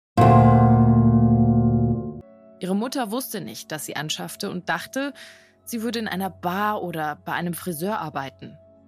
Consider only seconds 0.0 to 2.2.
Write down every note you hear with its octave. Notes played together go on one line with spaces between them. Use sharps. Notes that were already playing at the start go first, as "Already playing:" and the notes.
D2 A#2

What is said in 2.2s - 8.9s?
Ihre Mutter wusste nicht, dass sie anschaffte und dachte, sie würde in einer Bar oder bei einem Friseur arbeiten.